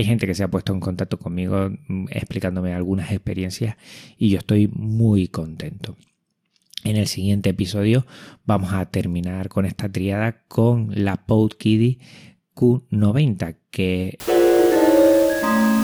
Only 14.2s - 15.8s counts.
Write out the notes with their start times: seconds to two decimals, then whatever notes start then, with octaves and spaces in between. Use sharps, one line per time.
14.27 F4 G#4 A#4 C5 D5 F#5
14.59 E4
14.72 D#4 E4 C5 D5 D#5
14.87 C#5
15.30 G#6
15.42 A3 C#4 A#5 C6 D#6